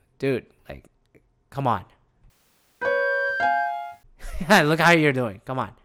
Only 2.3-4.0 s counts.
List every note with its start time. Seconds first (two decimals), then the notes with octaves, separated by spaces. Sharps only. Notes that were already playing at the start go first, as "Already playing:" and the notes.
2.81 B4 C#5 G6
3.40 F5 G#5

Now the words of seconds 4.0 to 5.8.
Look how you're doing. Come on.